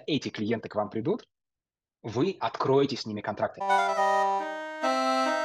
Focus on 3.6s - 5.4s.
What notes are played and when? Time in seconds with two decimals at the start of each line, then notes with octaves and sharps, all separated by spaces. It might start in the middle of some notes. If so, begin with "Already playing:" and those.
Already playing: G3
3.69 F#5
3.78 F5
3.88 E5
3.97 G3 D#5
4.40 D#4
4.82 C4 E5
5.26 D#4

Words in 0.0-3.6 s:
эти клиенты к вам придут, вы откроете с ними контракты.